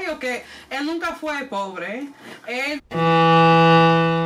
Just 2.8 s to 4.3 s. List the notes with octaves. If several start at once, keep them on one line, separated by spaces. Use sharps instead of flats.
E3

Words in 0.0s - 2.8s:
ellos que él nunca fue pobre él